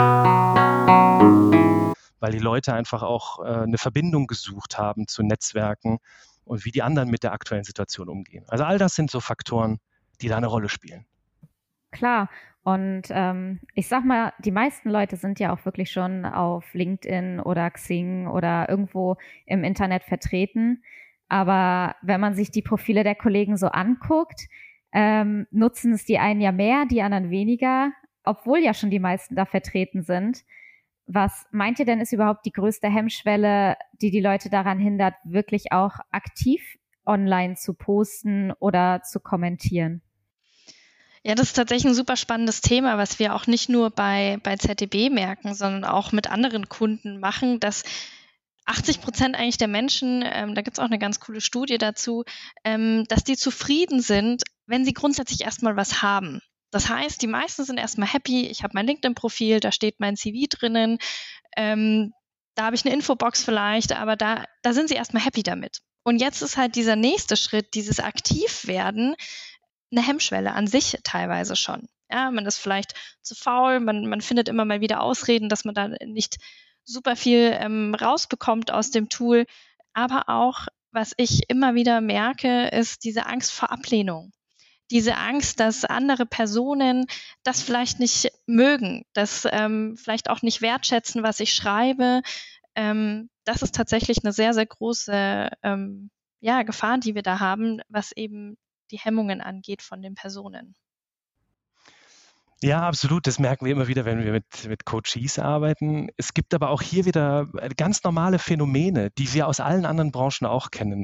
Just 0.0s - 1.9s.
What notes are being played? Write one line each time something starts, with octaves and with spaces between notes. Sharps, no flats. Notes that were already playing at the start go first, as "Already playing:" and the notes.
Already playing: B2 B3
F#3
B2 C#4
F#3
G#2
E3